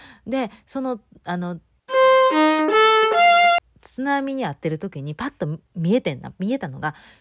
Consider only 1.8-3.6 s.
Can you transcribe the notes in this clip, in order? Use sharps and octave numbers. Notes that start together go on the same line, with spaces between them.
C5
D#4
A4
F5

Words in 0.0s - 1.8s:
で、その、あの、